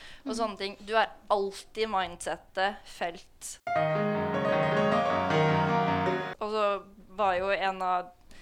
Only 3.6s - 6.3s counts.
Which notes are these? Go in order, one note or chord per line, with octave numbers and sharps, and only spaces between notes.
F5
D#3 D#5
G#3
F#2
F#1 C#5
D#5
C#5
D#3
D#5
G#3 C#5
A#3 D#5
C#5
F#2
D#3 A#4
F#2
A#3
F#2
F#3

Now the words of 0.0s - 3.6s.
Og sånne ting. Du er alltid mindsettet felt.